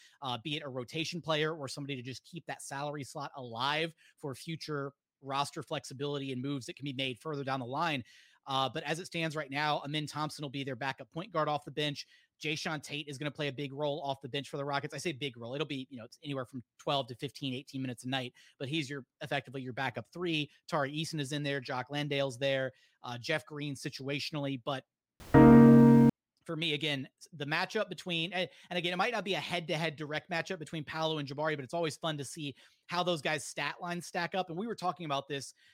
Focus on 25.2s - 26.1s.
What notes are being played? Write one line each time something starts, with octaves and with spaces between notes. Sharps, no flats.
C#3 A#3 D#4 A#4